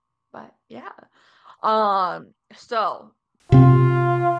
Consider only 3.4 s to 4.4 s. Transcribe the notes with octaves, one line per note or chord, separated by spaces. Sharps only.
C3 C4 F4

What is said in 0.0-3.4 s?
but yeah. Um, so